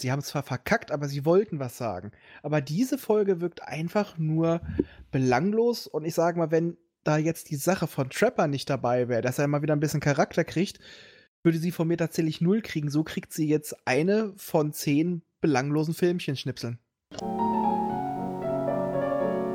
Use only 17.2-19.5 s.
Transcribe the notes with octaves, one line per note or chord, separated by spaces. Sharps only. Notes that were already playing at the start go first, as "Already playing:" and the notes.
Already playing: A2 F#3 A3 F5 G5
A2 A#5
A5
F#3 A3 G#5
C#3 F#5
F#3 A#3
C#3 E5
F#3 A#3 D5
C#3 C#5
D5
C#5
F#3 A3 C#5